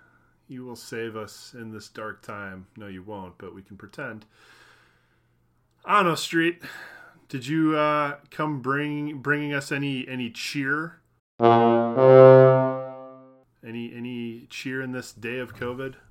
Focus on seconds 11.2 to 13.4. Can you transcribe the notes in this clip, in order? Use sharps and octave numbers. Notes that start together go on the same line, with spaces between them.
A#2
C3